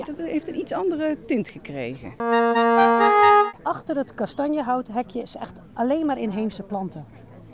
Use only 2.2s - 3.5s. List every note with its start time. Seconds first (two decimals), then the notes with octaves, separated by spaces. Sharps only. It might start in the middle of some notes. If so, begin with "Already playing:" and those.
Already playing: A#3
2.32 A#5
2.55 A#3 A#5
2.77 G5
3.00 G#4 A#5
3.22 A#5